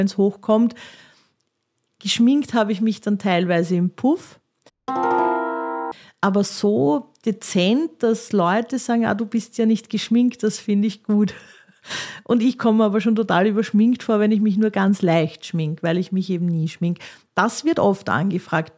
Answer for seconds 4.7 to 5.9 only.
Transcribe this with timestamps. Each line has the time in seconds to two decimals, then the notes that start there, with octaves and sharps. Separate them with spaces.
4.88 C4
4.96 F3
5.03 A#4
5.11 F3
5.18 E4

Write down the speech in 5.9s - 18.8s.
aber so dezent, dass Leute sagen, ah, du bist ja nicht geschminkt, das finde ich gut. Und ich komme aber schon total überschminkt vor, wenn ich mich nur ganz leicht schmink, weil ich mich eben nie schmink. Das wird oft angefragt.